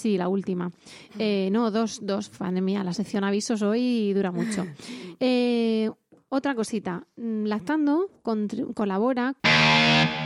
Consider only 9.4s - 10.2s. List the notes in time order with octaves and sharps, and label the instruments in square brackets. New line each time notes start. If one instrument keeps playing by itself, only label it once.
[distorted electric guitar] D#2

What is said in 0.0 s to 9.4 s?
sí, la última. Eh, no, dos, dos, fan de mía. La sección avisos hoy dura mucho. Eh, otra cosita. Mm, Lactando colabora